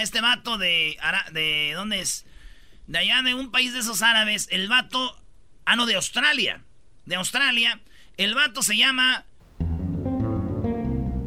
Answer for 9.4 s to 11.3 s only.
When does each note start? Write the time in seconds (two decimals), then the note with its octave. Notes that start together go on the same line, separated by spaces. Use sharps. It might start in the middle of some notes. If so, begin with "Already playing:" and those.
9.60 E2
9.79 F#2
9.94 D2
10.05 C4
10.20 A2
10.36 F#2
10.48 D2
10.64 A#3
10.84 C2
11.06 B1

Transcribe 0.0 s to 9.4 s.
Este vato de... ¿De dónde es? De allá de un país de esos árabes. El vato Ah, no, de Australia. De Australia. El vato se llama